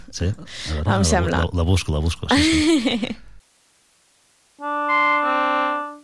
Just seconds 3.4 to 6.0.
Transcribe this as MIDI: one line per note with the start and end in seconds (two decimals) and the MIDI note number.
4.61 6.00 62
4.89 5.17 84
5.24 5.75 60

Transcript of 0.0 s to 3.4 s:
Sí, a veure, Em la, sembla. La, la busco, la busco. Sí, sí.